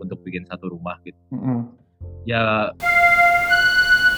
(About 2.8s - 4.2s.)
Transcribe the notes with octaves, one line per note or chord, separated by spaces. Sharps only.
F5
F#6